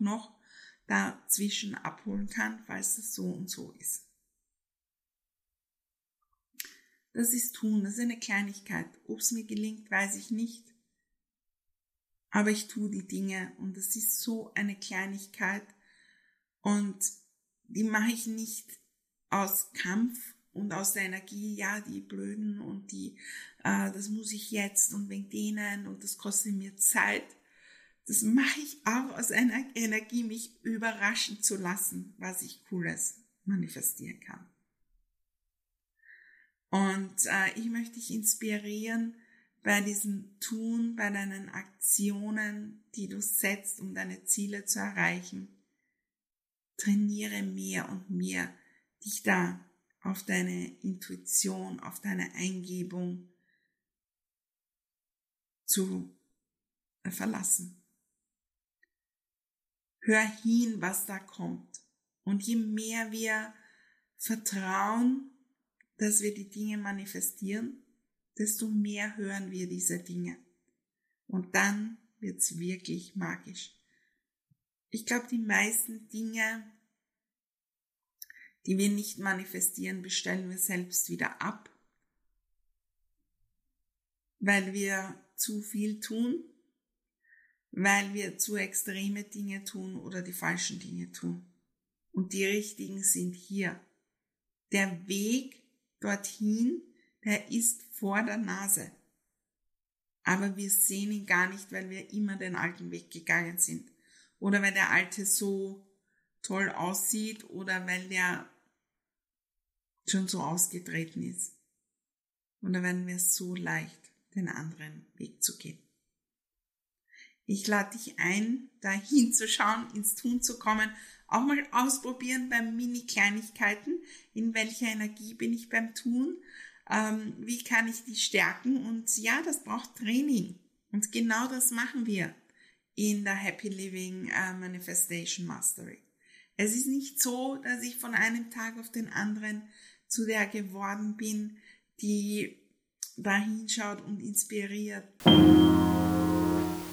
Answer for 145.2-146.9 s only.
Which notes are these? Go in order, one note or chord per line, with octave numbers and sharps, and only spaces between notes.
F2 G#2 G7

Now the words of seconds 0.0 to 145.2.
noch dazwischen abholen kann, falls es so und so ist. Das ist tun, das ist eine Kleinigkeit. Ob es mir gelingt, weiß ich nicht. Aber ich tue die Dinge und das ist so eine Kleinigkeit und die mache ich nicht aus Kampf und aus der Energie, ja, die Blöden und die, äh, das muss ich jetzt und wegen denen und das kostet mir Zeit. Das mache ich auch aus einer Energie, mich überraschen zu lassen, was ich Cooles manifestieren kann. Und äh, ich möchte dich inspirieren, bei diesem Tun, bei deinen Aktionen, die du setzt, um deine Ziele zu erreichen. Trainiere mehr und mehr dich da auf deine Intuition, auf deine Eingebung zu verlassen. Hör hin, was da kommt. Und je mehr wir vertrauen, dass wir die Dinge manifestieren, desto mehr hören wir diese Dinge. Und dann wird's wirklich magisch. Ich glaube, die meisten Dinge, die wir nicht manifestieren, bestellen wir selbst wieder ab, weil wir zu viel tun, weil wir zu extreme Dinge tun oder die falschen Dinge tun. Und die richtigen sind hier. Der Weg dorthin er ist vor der Nase. Aber wir sehen ihn gar nicht, weil wir immer den alten Weg gegangen sind. Oder weil der alte so toll aussieht oder weil der schon so ausgetreten ist. Und da werden wir so leicht, den anderen Weg zu gehen. Ich lade dich ein, da hinzuschauen, ins Tun zu kommen, auch mal ausprobieren bei Mini-Kleinigkeiten, in welcher Energie bin ich beim Tun, ähm, wie kann ich die stärken? Und ja, das braucht Training. Und genau das machen wir in der Happy Living äh, Manifestation Mastery. Es ist nicht so, dass ich von einem Tag auf den anderen zu der geworden bin, die da hinschaut und inspiriert,